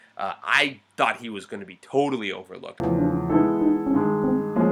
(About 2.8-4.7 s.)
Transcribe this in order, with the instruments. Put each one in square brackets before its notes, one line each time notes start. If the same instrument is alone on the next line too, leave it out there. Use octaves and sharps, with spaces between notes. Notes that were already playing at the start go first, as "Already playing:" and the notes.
Already playing: [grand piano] E2 C#3 F3 A3
[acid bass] D4
[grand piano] E3 G#3 B3 E4 A4 [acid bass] D#4
[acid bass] D#4
C#4
[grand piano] G2 D#3 G#3 [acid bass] D4
[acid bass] C4
[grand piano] F3 G#3 C#4 [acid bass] A#3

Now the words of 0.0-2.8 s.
Uh, I thought he was going to be totally overlooked.